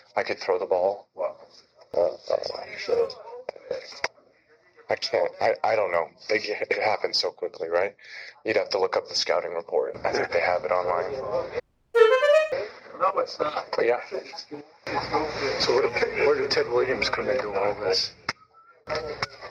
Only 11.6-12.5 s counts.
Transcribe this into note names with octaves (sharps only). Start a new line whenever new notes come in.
A#4
A4
C5
D5
D#5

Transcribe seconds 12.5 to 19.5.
No, it's not. But yeah. So where did, where did Ted Williams come into all this?